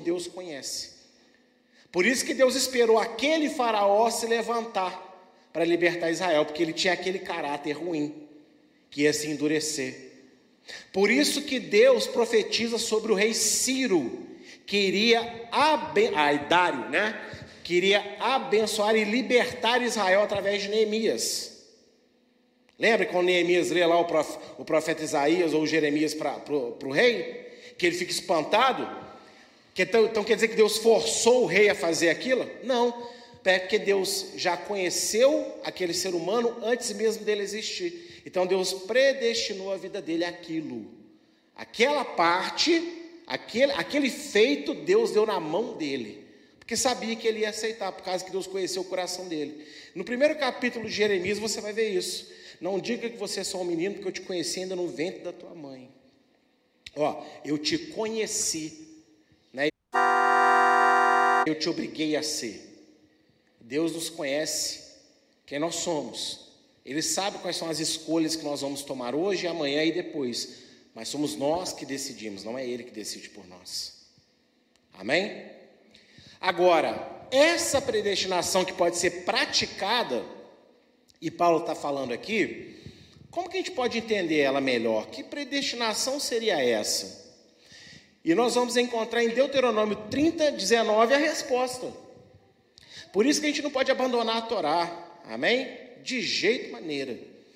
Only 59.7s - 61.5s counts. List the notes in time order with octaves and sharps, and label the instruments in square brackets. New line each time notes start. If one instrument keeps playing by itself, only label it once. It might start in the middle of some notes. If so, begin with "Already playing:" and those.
[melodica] B3 F4 G4 A#5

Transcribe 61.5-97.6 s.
eu te obriguei a ser. Deus nos conhece, quem nós somos. Ele sabe quais são as escolhas que nós vamos tomar hoje, amanhã e depois. Mas somos nós que decidimos, não é Ele que decide por nós. Amém? Agora, essa predestinação que pode ser praticada, e Paulo está falando aqui, como que a gente pode entender ela melhor? Que predestinação seria essa? E nós vamos encontrar em Deuteronômio 30, 19 a resposta. Por isso que a gente não pode abandonar a Torá. Amém? de jeito maneira.